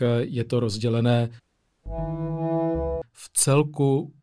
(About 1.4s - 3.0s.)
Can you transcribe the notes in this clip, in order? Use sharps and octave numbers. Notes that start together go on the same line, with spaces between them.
G1 E3
D#3
E3
C#2